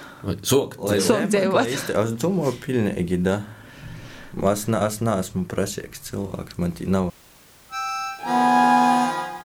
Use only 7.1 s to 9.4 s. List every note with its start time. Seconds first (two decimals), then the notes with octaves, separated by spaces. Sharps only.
7.72 G5 E6
8.26 D#3 F3 B3 G#5 B5